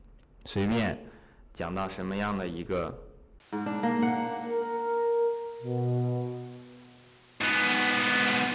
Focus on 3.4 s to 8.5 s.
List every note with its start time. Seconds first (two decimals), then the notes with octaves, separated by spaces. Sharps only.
3.52 G#2
3.66 D4
3.83 A#3
4.02 F#5
4.47 A#4
5.62 B2
7.41 G#2 B3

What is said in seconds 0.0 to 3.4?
随便。讲到什么样的一个